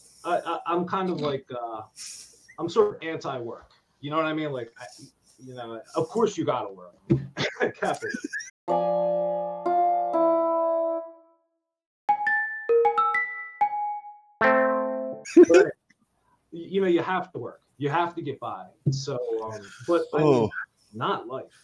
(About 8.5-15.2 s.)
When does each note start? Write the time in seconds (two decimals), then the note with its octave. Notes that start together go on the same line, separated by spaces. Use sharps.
8.68 F3 D5 G#5
9.66 F4
10.13 E4
12.09 G#5
12.27 A6
12.69 A#4
12.85 G#5
12.98 E6
13.14 B6
13.61 G#5
14.41 A3 C4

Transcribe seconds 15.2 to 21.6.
but you know, you have to work. You have to get by. So, um, but I mean, Oh, not life.